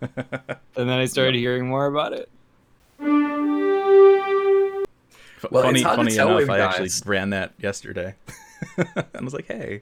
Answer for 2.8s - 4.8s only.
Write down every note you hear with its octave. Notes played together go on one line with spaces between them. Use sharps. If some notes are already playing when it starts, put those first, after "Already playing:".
D4
G4